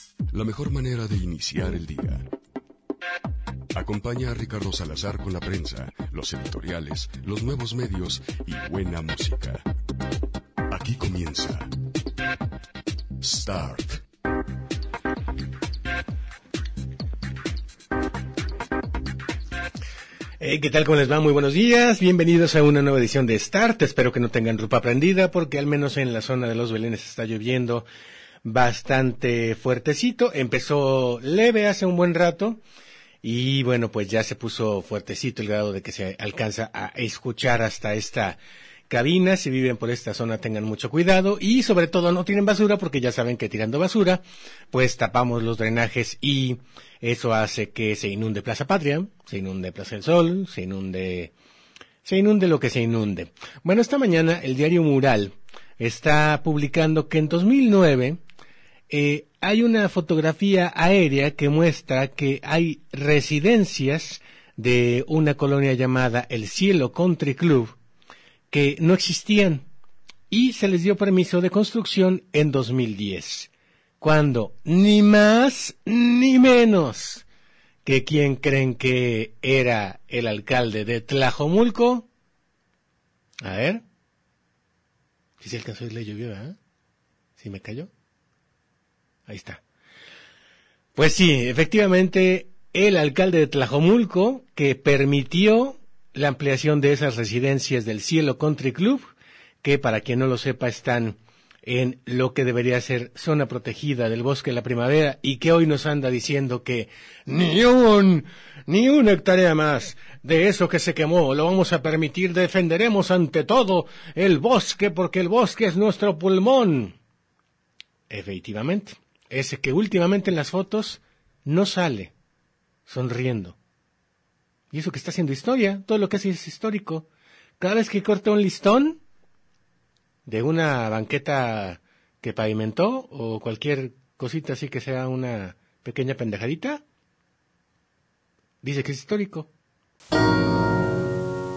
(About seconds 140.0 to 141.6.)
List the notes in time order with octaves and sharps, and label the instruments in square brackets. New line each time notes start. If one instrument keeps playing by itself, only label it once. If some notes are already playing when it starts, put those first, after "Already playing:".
[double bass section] A1 C3 F3 [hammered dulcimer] F#2 A#4 [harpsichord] D#4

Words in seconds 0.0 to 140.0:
la mejor manera de iniciar el día. Acompaña a Ricardo Salazar con la prensa, los editoriales, los nuevos medios y buena música. Aquí comienza Start. ¿Qué tal? ¿Cómo les va? Muy buenos días. Bienvenidos a una nueva edición de Start. Espero que no tengan ropa prendida porque al menos en la zona de los Belénes está lloviendo bastante fuertecito. Empezó leve hace un buen rato y bueno, pues ya se puso fuertecito el grado de que se alcanza a escuchar hasta esta cabina. Si viven por esta zona tengan mucho cuidado y sobre todo no tienen basura porque ya saben que tirando basura pues tapamos los drenajes y eso hace que se inunde Plaza Patria, se inunde Plaza del Sol, se inunde se inunde lo que se inunde. Bueno, esta mañana el diario Mural está publicando que en 2009 eh, hay una fotografía aérea que muestra que hay residencias de una colonia llamada El Cielo Country Club que no existían y se les dio permiso de construcción en 2010, cuando ni más ni menos que quien creen que era el alcalde de Tlajomulco. A ver. Si se alcanzó la lluvia, ¿eh? ¿Si me cayó? Ahí está. Pues sí, efectivamente, el alcalde de Tlajomulco que permitió la ampliación de esas residencias del Cielo Country Club, que para quien no lo sepa están en lo que debería ser zona protegida del bosque de la primavera y que hoy nos anda diciendo que ni un, ni una hectárea más de eso que se quemó lo vamos a permitir, defenderemos ante todo el bosque porque el bosque es nuestro pulmón. Efectivamente, ese que últimamente en las fotos no sale sonriendo. Y eso que está haciendo historia, todo lo que hace es histórico. Cada vez que corta un listón de una banqueta que pavimentó o cualquier cosita así que sea una pequeña pendejadita, dice que es histórico.